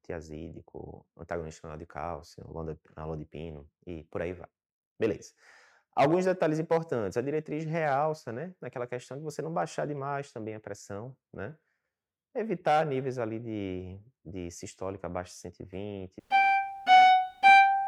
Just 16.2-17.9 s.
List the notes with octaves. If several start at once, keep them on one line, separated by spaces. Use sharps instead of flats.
G5
F#5
G5